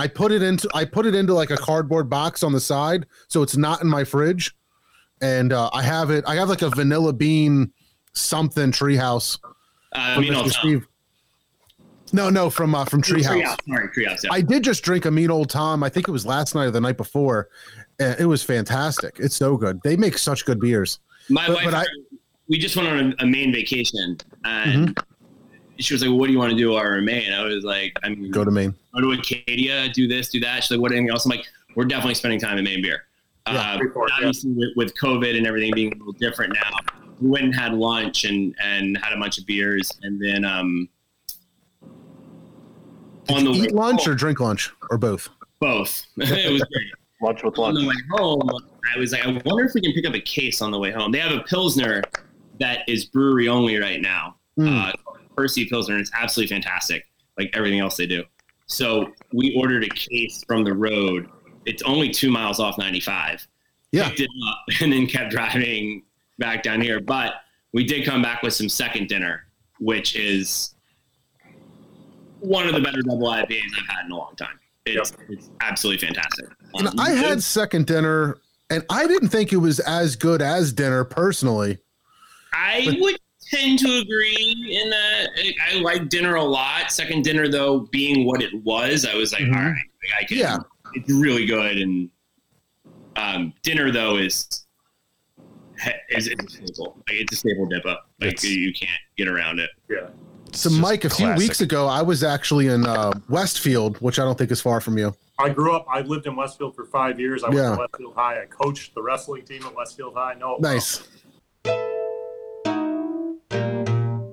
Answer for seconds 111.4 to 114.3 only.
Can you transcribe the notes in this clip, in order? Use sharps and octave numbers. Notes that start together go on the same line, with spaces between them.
A4 B4 E5
D#4 E4 F#4
A#2 G3 A#3
A#2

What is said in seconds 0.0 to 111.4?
I put it into I put it into like a cardboard box on the side, so it's not in my fridge. And uh, I have it. I have like a vanilla bean something treehouse. Uh, Mr. I'll Steve. No, no, from uh, from Treehouse. Treehouse. Sorry, Treehouse. Yeah. I did just drink a mean old Tom. I think it was last night or the night before. and it was fantastic. It's so good. They make such good beers. My But- wife, but I- we just went on a, a Maine vacation, and Mm-hmm. She was like, "What do you want to do while we're? I was like, "I mean, Go to Maine. go to Acadia, do this, do that." She's like, "What anything else?" I'm like, "We're definitely spending time in Maine beer." Yeah, uh, before, yeah. obviously, with, with COVID and everything being a little different now, we went and had lunch and and had a bunch of beers, and then um, Did on the you way eat lunch home- or drink lunch or both? both. it was great. Lunch with lunch. on the way home, I was like, I wonder if we can pick up a case on the way home. They have a Pilsner that is brewery only right now. Mm. Uh, Percy Pilsner. It's absolutely fantastic, like everything else they do. So we ordered a case from the road. It's only two miles off 95. Yeah. Picked it up and then kept driving back down here. But we did come back with some second dinner, which is one of the better double IPAs I've had in a long time. It's, it's absolutely fantastic. You know, Um, I had second dinner, and I didn't think it was as good as dinner personally. I But- would tend to agree in that. I, I like dinner a lot. Second dinner, though, being what it was, I was like, Mhm. all right, like, I can. Yeah. It's really good. And um, dinner, though, is is, is a staple. Like it's a staple dip up. Like It's- you can't get around it. Yeah. So, just Mike, a few weeks ago, I was actually in uh, Westfield, which I don't think is far from you. I grew up. I lived in Westfield for five years. I Yeah. went to Westfield High. I coached the wrestling team at Westfield High. No, Nice.